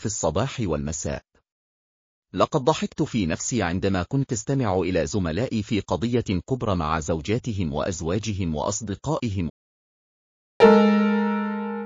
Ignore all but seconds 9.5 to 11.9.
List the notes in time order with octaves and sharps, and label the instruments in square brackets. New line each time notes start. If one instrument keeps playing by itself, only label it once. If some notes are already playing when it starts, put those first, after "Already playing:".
[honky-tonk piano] G#3 A4 A#4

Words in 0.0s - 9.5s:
في الصباح والمساء. لقد ضحكت في نفسي عندما كنت أستمع إلى زملائي في قضية كبرى مع زوجاتهم وأزواجهم وأصدقائهم